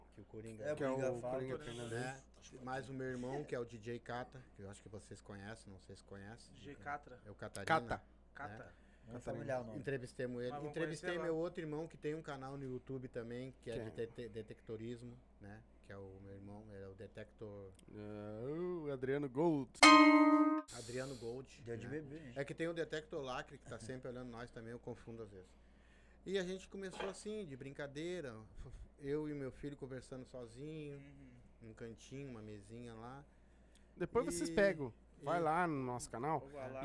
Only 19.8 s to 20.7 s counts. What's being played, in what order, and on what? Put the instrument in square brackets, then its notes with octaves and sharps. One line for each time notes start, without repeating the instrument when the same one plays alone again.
[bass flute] D4 [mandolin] D#4 C6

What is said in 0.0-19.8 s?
que o Coringa É, Que é Coringa o fala, Coringa Coringa. treinador. né? Mais o meu irmão, que é o DJ Cata, que eu acho que vocês conhecem, não sei se conhecem. DJ Catra. É o Catarina. Cata. Cata. Não é familiar o nome. Entrevistemos ele. Entrevistei meu lá. outro irmão que tem um canal no YouTube também, que é Quem? de dete- detectorismo, né? Que é o meu irmão, é o Detector Ah, o Adriano Gold.